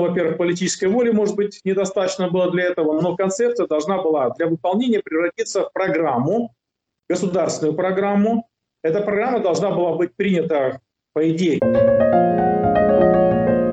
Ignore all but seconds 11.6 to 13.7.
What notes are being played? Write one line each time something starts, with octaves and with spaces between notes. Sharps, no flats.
A#2 C5
A#2 C#5
C#5
A#2 D#5
F3 F5
G#3
F#5
G#3
A#1 F5
G#3 D#5
C#5
F3 D#5
G#3 C#5
A#2 C#5
A#2 C5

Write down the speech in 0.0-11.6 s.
во-первых, политической воли, может быть, недостаточно было для этого, но концепция должна была для выполнения превратиться в программу, государственную программу. Эта программа должна была быть принята, по идее,